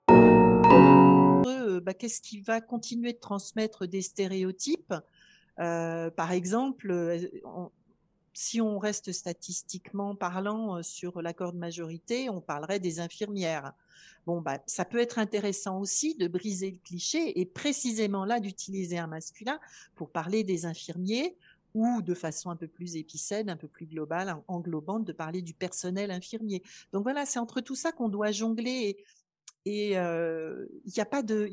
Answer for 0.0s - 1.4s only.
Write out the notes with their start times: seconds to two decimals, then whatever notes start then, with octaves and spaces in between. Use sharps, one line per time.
0.08 B1 A#2 F#3 A#3 A#5
0.64 A#5
0.70 C#3 F#3 B3 B5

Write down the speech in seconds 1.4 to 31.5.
euh, bah, qu'est-ce qui va continuer de transmettre des stéréotypes. Euh, par exemple, si on reste statistiquement parlant euh, sur l'accord de majorité, on parlerait des infirmières. Bon, bah, ça peut être intéressant aussi de briser le cliché et précisément là d'utiliser un masculin pour parler des infirmiers ou de façon un peu plus épicène, un peu plus globale, englobante, de parler du personnel infirmier. Donc voilà, c'est entre tout ça qu'on doit jongler et euh, il n'y a a pas